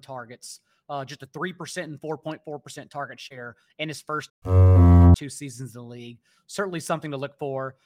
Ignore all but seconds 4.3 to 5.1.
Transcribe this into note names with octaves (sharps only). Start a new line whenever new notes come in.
F#2
F2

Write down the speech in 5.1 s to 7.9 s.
two seasons in the league. Certainly something to look for.